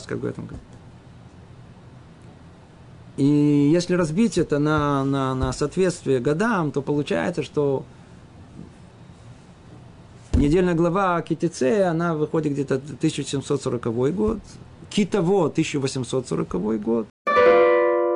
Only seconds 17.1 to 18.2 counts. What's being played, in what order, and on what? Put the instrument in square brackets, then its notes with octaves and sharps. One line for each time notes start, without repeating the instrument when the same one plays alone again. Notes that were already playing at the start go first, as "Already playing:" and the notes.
[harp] D5
B4
F4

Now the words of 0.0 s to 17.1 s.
как в этом. И если разбить это на, на, на соответствие годам, то получается, что недельная глава Китице, она выходит где-то 1740 год, Китово 1840 год,